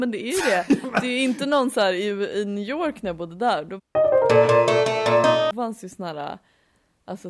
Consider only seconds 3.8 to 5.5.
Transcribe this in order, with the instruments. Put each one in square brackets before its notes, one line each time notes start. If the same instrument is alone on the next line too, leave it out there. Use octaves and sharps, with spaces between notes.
[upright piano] D#5
D5
C5
A#4
[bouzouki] A#2 [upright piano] A4
[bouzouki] A#2
A3
A3
A#2
D#4